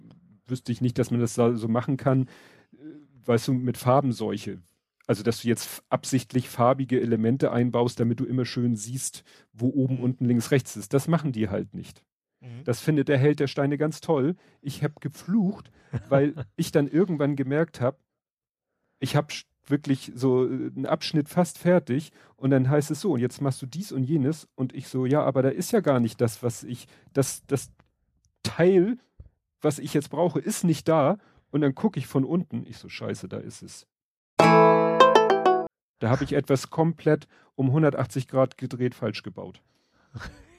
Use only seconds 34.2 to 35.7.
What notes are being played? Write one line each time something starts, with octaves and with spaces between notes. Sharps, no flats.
E3 A3 E4 E5
C5
A4
G4
F#4